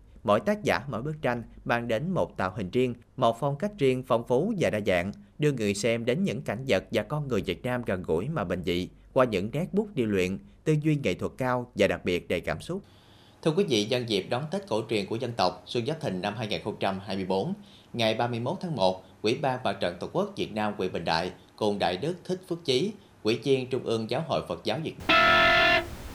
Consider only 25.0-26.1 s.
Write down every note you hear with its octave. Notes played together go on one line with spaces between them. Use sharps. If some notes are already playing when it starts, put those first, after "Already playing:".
F4 E5